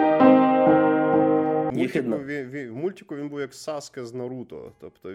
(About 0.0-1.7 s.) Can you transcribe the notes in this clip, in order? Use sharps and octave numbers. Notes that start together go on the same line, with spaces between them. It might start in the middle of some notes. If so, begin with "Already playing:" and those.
Already playing: D#3 D#4 G4
C4
D#3
D#3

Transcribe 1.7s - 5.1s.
мультику він, він, в мультику він був як Саске з Наруто. Тобто